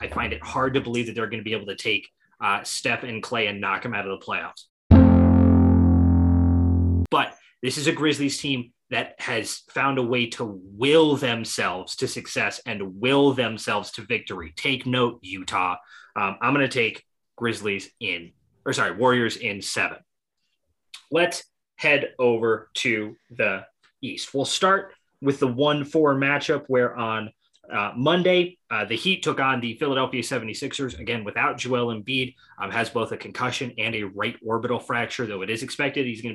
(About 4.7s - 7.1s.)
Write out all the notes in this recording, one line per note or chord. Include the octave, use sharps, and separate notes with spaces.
F2 A3 B3 C4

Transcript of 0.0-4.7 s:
I find it hard to believe that they're going to be able to take uh, Steph and Klay and knock them out of the playoffs.